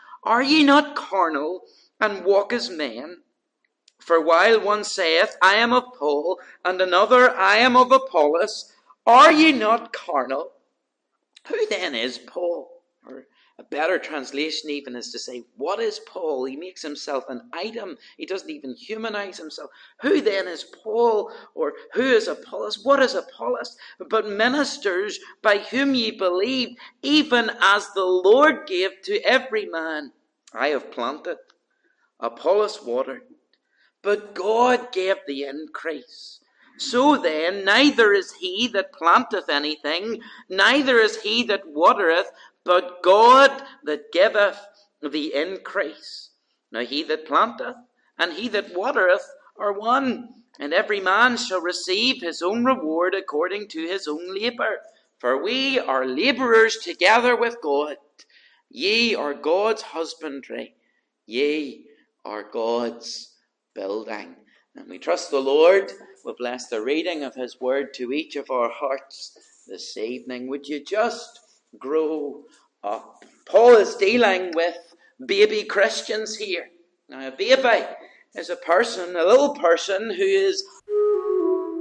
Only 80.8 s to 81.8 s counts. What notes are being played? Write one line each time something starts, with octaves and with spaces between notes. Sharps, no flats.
G#4
F#4
E4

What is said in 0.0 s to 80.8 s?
are ye not carnal and walk as men. For while one saith, I am of Paul, and another, I am of Apollos, are ye not carnal? Who then is Paul? Or a better translation even is to say, What is Paul? He makes himself an item. He doesn't even humanize himself. Who then is Paul? Or who is Apollos? What is Apollos? But ministers by whom ye believe, even as the Lord gave to every man. I have planted, Apollos watered, but God gave the increase. So then, neither is he that planteth anything, neither is he that watereth, but God that giveth the increase. Now he that planteth and he that watereth are one, and every man shall receive his own reward according to his own labour. For we are labourers together with God. Ye are God's husbandry. Ye are God's building. And we trust the Lord will bless the reading of His word to each of our hearts this evening. Would you just grow up? Paul is dealing with baby Christians here. Now, a baby is a person, a little person who is